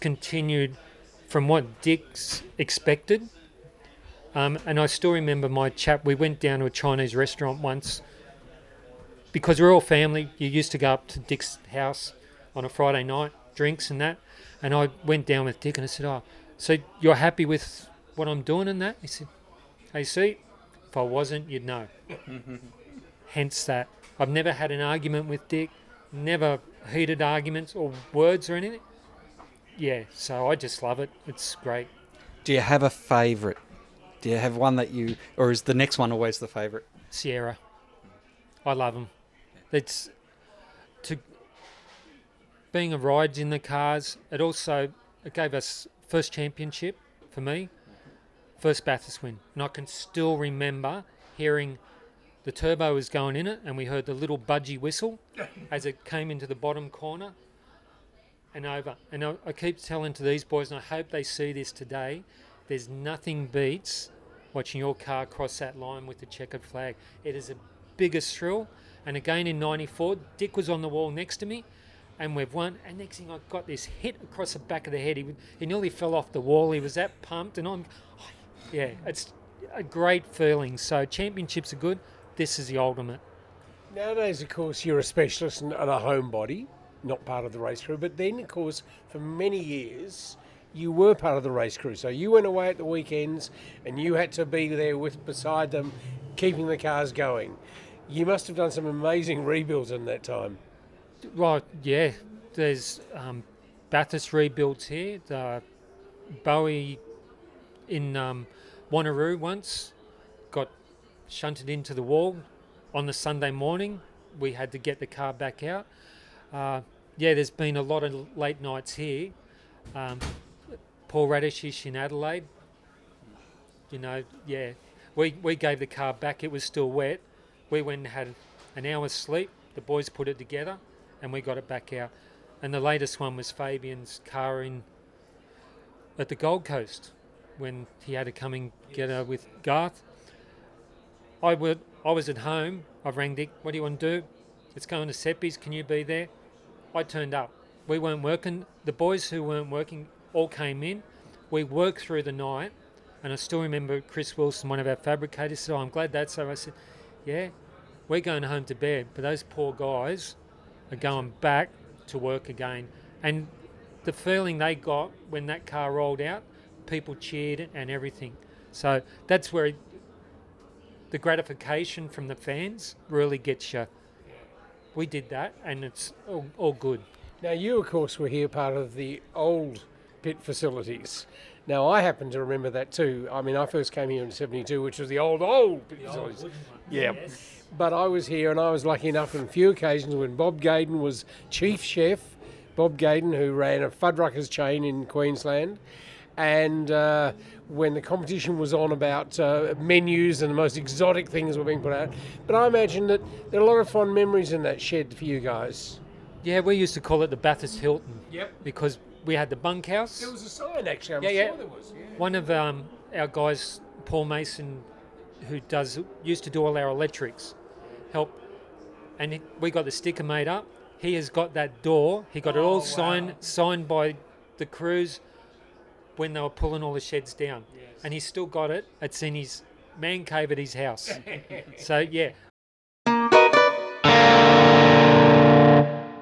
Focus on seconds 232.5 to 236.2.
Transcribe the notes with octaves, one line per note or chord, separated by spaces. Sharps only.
A#3
F#4 A#4 B4 D#5
B4 D5
D3 A#3